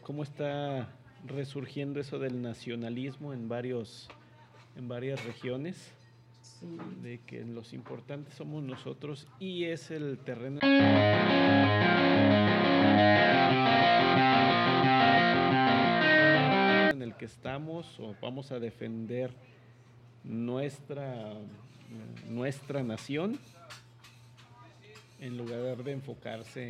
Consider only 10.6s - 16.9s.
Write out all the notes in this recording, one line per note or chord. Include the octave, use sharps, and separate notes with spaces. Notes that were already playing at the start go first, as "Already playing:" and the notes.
C#4
G#2
G#3
F3
C#4
G#2
G#3
F3
C#4
G#2
G#3
F3
C#4
G#2
G#3
F3
C3
C3
A#3
F3
C3
C3
A#3
F3
C3
C3
A#3
F3
C3
C3
A#3
F3
D#4
D3
C4
G3
D#4